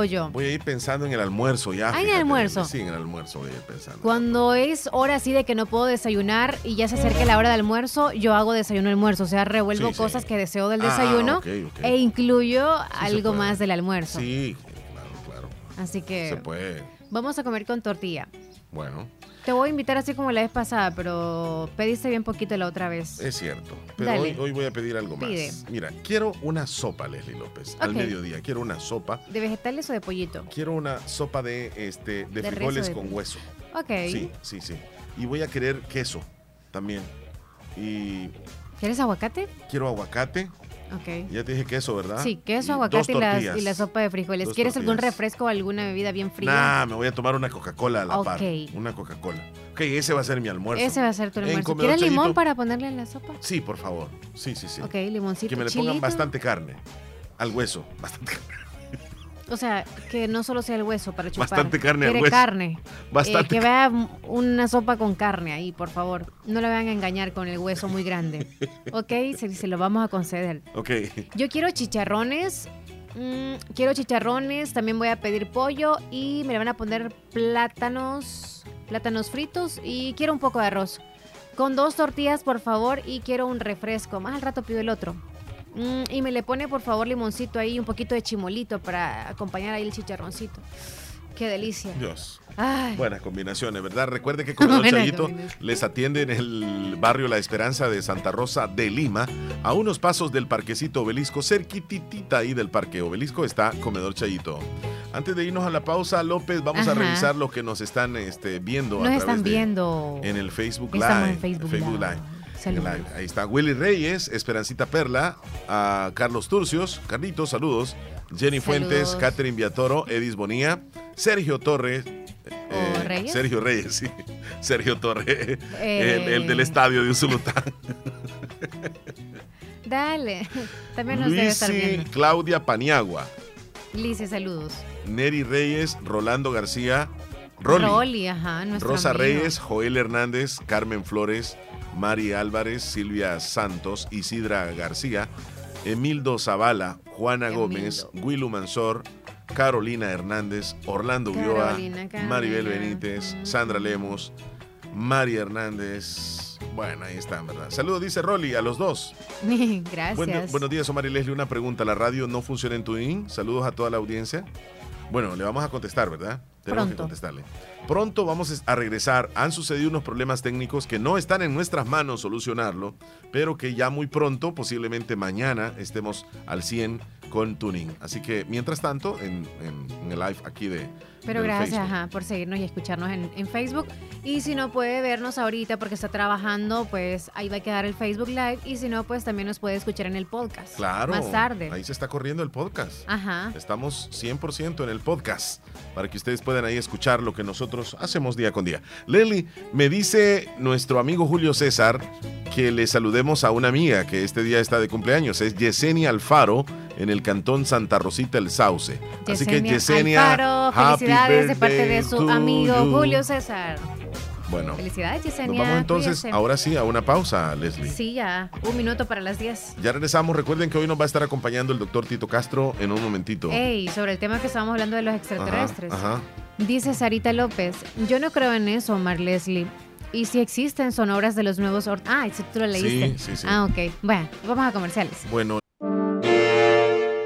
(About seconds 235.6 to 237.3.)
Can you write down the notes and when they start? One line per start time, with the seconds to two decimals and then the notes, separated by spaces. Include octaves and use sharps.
235.82 G3 A3 D4
236.22 A#2 F4 A4 D5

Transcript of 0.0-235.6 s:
yo. voy a ir pensando en el almuerzo ya. Ah, en el almuerzo. Sí, en el almuerzo voy a ir pensando. Cuando es hora así de que no puedo desayunar y ya se acerca la hora de almuerzo, yo hago desayuno almuerzo. O sea, revuelvo Sí, sí. cosas que deseo del Ah, desayuno ok, ok. e incluyo algo más del almuerzo. Sí, claro, claro. Así que. Se puede. Vamos a comer con tortilla. Bueno. Te voy a invitar así como la vez pasada, pero pediste bien poquito la otra vez. Es cierto. Pero hoy, hoy, voy a pedir algo Pide. más. Mira, quiero una sopa, Leslie López. Al Ok. mediodía. Quiero una sopa. ¿De vegetales o de pollito? Quiero una sopa de, este, de, De res frijoles o de con pollo. hueso. Ok. Sí, sí, sí. Y voy a querer queso también. Y ¿Quieres aguacate? quiero aguacate. Ok. Ya te dije queso, ¿verdad? Sí, queso, Y aguacate y la, y la sopa de frijoles. Dos ¿Quieres algún refresco o alguna bebida bien fría? Nah, me voy a tomar una Coca-Cola a la par. Ok. Una Coca-Cola. Ok, ese va a ser mi almuerzo. Ese va a ser tu almuerzo. ¿Quieres limón para ponerle en la sopa? Sí, por favor. Sí, sí, sí. Ok, limoncito, Que me le pongan chilito. bastante carne. Al hueso. Bastante O sea, que no solo sea el hueso para chupar. Bastante carne al hueso. carne. Bastante Eh, que vea una sopa con carne ahí, por favor. No le vayan a engañar con el hueso muy grande. Ok, se, se lo vamos a conceder. Ok. Yo quiero chicharrones. mm, quiero chicharrones. También voy a pedir pollo. Y me le van a poner plátanos. Plátanos fritos. Y quiero un poco de arroz. Con dos tortillas, por favor. Y quiero un refresco. Más al rato pido el otro. Mm, y me le pone, por favor, limoncito ahí. Un poquito de chimolito para acompañar ahí el chicharroncito. Qué delicia. Dios. Ay. Buenas combinaciones, ¿verdad? Recuerde que Comedor Buena Chayito les atiende en el barrio La Esperanza de Santa Rosa de Lima, a unos pasos del Parquecito Obelisco, cerquititita ahí del Parque Obelisco está Comedor Chayito. Antes de irnos a la pausa, López, vamos a revisar lo que nos están este, viendo. a Nos través están de- viendo. En el Facebook Estamos Live. en Facebook Live. Saludos. Live. Ahí está Willy Reyes, Esperancita Perla, a Carlos Turcios, Carlitos, saludos. Jenny Fuentes. Catherine Viatoro, Edis Bonía, Sergio Torres. eh, Reyes? Sergio Reyes, sí. Sergio Torres, Eh. el, el del estadio de Usulután. Dale. También nos debe estar viendo. Claudia Paniagua, Lice, saludos. Neri Reyes, Rolando García, Rolly, Rolly, ajá, nuestro Rosa amigo. Reyes, Joel Hernández, Carmen Flores, Mari Álvarez, Silvia Santos, Isidra García, Emildo Zavala, Juana Gómez, Willu Mansor, Carolina Hernández, Orlando Ulloa. Maribel Benítez, Sandra Lemos, Mari Hernández. Bueno, ahí están, ¿verdad? Saludos, dice Rolly, a los dos. Gracias. Buen- buenos días, Omar y Leslie. Una pregunta. ¿La radio no funciona en Tuning? Saludos a toda la audiencia. Bueno, le vamos a contestar, ¿verdad? Tenemos que Pronto. contestarle. Pronto vamos a regresar. Han sucedido unos problemas técnicos que no están en nuestras manos solucionarlo, pero que ya muy pronto, posiblemente mañana, estemos al 100 con Tuning. Así que, mientras tanto, en, en- en el live aquí de... Pero gracias ajá, por seguirnos y escucharnos en, en Facebook. Y si no puede vernos ahorita porque está trabajando, pues ahí va a quedar el Facebook Live. Y si no, pues también nos puede escuchar en el podcast. Claro. Más tarde. Ahí se está corriendo el podcast. Ajá. Estamos 100% en el podcast para que ustedes puedan ahí escuchar lo que nosotros hacemos día con día. Leli, me dice nuestro amigo Julio César que le saludemos a una amiga que este día está de cumpleaños. Es Yesenia Alfaro en el cantón Santa Rosita el Sauce. Así que Yesenia, Alfaro, felicidades de parte de su amigo you. Julio César. Bueno, Felicidades, Yesenia. nos vamos entonces ahora sí a una pausa, Leslie. Sí, ya. Un minuto para las 10. Ya regresamos. Recuerden que hoy nos va a estar acompañando el doctor Tito Castro en un momentito. Ey, sobre el tema que estábamos hablando de los Ajá, extraterrestres. ajá. Dice Sarita López, yo no creo en eso, Mar Leslie. Y si existen, son obras de los nuevos... or- Ah, ese tú lo leíste. Sí, sí, sí. Ah, ok. Bueno, vamos a comerciales. Bueno,